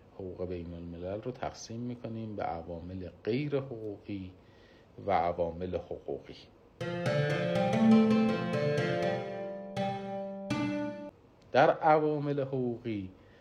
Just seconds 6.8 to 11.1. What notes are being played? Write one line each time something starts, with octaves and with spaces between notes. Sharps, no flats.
F3
D3
F3
G3
A3
C4
C4
F3
D3
F3
G3
G3
D4